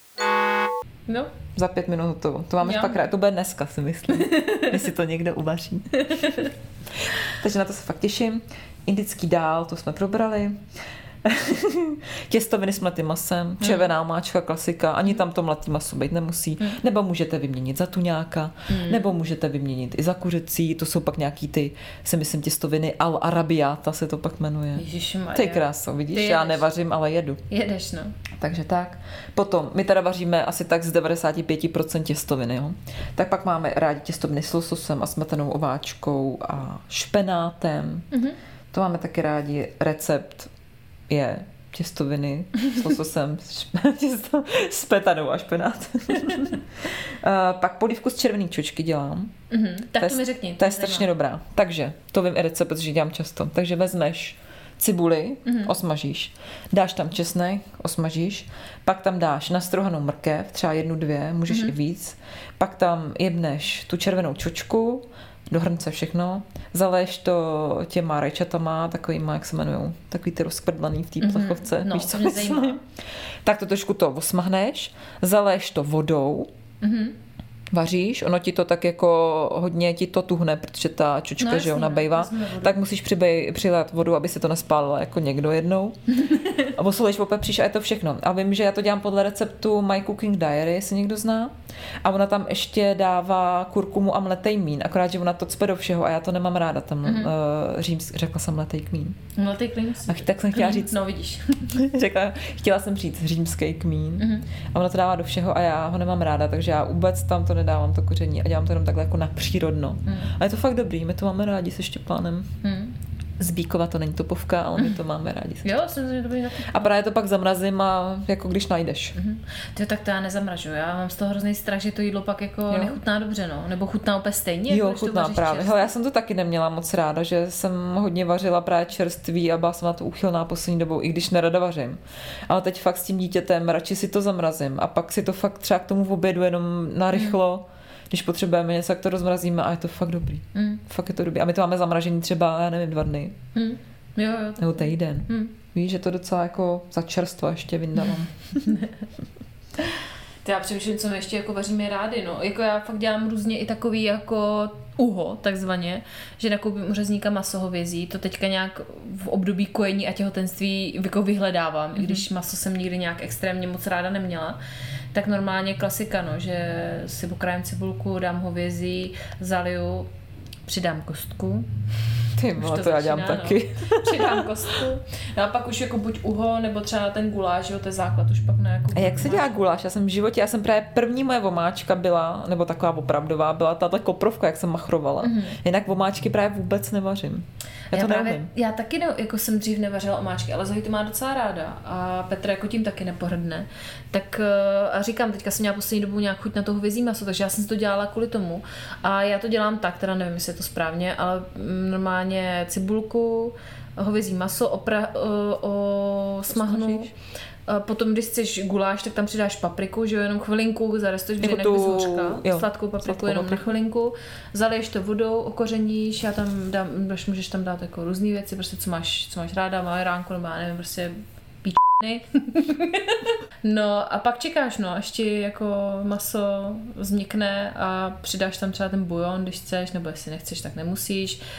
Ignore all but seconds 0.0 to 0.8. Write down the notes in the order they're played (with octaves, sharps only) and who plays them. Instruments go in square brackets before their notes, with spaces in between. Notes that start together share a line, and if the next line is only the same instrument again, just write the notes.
[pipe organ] G#3 F#4 [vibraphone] B4 A5 C#6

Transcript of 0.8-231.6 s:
No, Za pět minut hotovo. To máme Jo. fakt rád. To bude dneska, si myslím. Jestli to někdo uvaří. Takže na to se fakt těším. Indický dál, to jsme probrali. Těstoviny s mletým masem, červená máčka, klasika, ani tam to mletý maso být nemusí. Nebo můžete vyměnit za tuňáka, nebo můžete vyměnit i za kuřecí, to jsou pak nějaký ty, si myslím, těstoviny al arabiata se to pak jmenuje. Ty kráso, vidíš, Ty já nevařím, ale jedu. Jedeš, no. Takže tak. Potom, my teda vaříme asi tak z 95% těstoviny, jo. Tak pak máme rádi těstoviny s lososem a smetanou ováčkou a špenátem. Mm-hmm. To máme taky rádi. Recept je těstoviny s lososem, těsto, s petanou a špenátem. Eh, pak polívku z červený čočky dělám. Mhm. Tak je- to mi řekni. To je strašně zajímá. dobrá. Takže, to vím i recept, protože dělám často. Takže vezmeš cibuli, Mhm. mm-hmm. osmažíš, dáš tam česnek, osmažíš, pak tam dáš nastrouhanou mrkev, třeba jednu, dvě, můžeš Mhm. mm-hmm. i víc, pak tam jebneš tu červenou čočku, do hrnce všechno, zaleješ to těma rajčatama, takovýma, jak se jmenujou, takový ty rozkvrdlaný v té mm-hmm. plechovce. No, víš, to co mě myslím? zajímá. Tak to trošku to osmahneš, zaleješ to vodou, Mhm. Vaříš, ono ti to tak jako hodně ti to tuhne, protože ta čočka, No že jo, jasně, no, tak musíš přibej, přilat vodu, aby se to nespálilo jako někdo jednou. A posolíš, popepříš a je to všechno. A vím, že já to dělám podle receptu My Cooking Diary, jestli někdo zná. A ona tam ještě dává kurkumu a mletej mín, akorát, že ona to cpe do všeho a já to nemám ráda tam mm-hmm. uh, římsk, řekla jsem mletej kmín. Ty klin A tak jsem chtěla říct, No, vidíš. řekla, chtěla jsem říct římský kmín Mhm. a ona to dává do všeho a já ho nemám ráda, takže já vůbec tam to nedávám, to koření a dělám to jenom takhle jako na přírodno. A je to fakt dobrý, my to máme rádi se Štěpánem. Hm. Z Bíkova to není topovka, ale my to máme rádi. Jo, jsem že to taky. A právě to pak zamrazím a jako když najdeš. Mhm. Ty tak to já nezamražu. Já mám z toho hrozný strach, že to jídlo pak jako Jo. nechutná dobře, no. Nebo chutná úplně stejně. jako Jo, to chutná vaříš právě. Hele, já jsem to taky neměla moc ráda, že jsem hodně vařila právě čerství a byla jsem na to úchylná poslední dobou, i když nerada vařím. Ale teď fakt s tím dítětem radši si to zamrazím a pak si to fakt třeba k tomu v obědu jenom narychlo, když potřebujeme něco, tak to rozmrazíme a je to fakt dobrý. Mm. Fakt je to dobrý. A my to máme zamražení třeba, já nevím, dva dny Hm. Jo, jo. nebo týden. Hm. Víš, že to docela jako za čerstvo ještě vyndávám. Ty já přemýšlím, co my ještě jako vaříme rádi, no. Jako já fakt dělám různě i takový jako uho, takzvaně, že nakoupím u řezníka maso hovězí, to teďka nějak v období kojení a těhotenství jako vyhledávám, mm-hmm. i když maso jsem nikdy nějak extrémně moc ráda neměla, tak normálně klasika, no, že si pokrájím cibulku, dám hovězí, zaliju, přidám kostku, Ty vole, to, já dělám začíná, taky. No. Přidám kostku. No a pak už jako buď uho, nebo třeba ten guláš, jo, to je základ už pak na jako A jak se dělá guláš? Já jsem v životě, já jsem právě první moje vomáčka byla, nebo taková opravdová, byla tato koprovka, jak jsem machrovala. Mm-hmm. Jinak vomáčky právě vůbec nevařím. Já, to já, neumím. já taky ne, jako jsem dřív nevařila omáčky, ale Zoe to má docela ráda a Petr jako tím taky nepohrdne. Tak eh, a říkám, teďka jsem měla poslední dobu nějak chuť na to hovězí maso, takže já jsem si to dělala kvůli tomu. A já to dělám tak, teda nevím, jestli je to správně, ale normálně cibulku, hovězí maso, opra, o, o smahnu. A Potom, když chceš guláš, tak tam přidáš papriku, že jo, jenom chvilinku, zarestuješ, Jako jako tu- hořka, jo, sladkou papriku, sladkou jenom na papriku. chvilinku, zaliješ to vodou, okořeníš, já tam dám, můžeš tam dát jako různé věci, prostě co máš, co máš ráda, majoránku nebo já nevím, prostě. no a pak čekáš, no, až ti jako maso vznikne a přidáš tam třeba ten bujon, když chceš, nebo jestli nechceš, tak nemusíš.